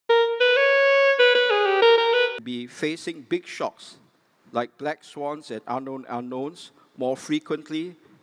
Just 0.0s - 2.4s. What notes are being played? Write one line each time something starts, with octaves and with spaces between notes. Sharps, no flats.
A#4
B4
C#5
B4
B4
G#4
G4
A#4
A#4
B4